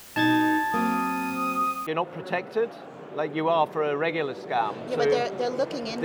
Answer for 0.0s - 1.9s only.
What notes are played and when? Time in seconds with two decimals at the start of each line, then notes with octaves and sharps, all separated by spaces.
0.16 B2 D#4 A5 G#6 A6
0.74 F#3 A#3 C4 D#6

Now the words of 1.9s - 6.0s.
you're not protected like you are for a regular scam. Yeah, So- but they're, they're looking into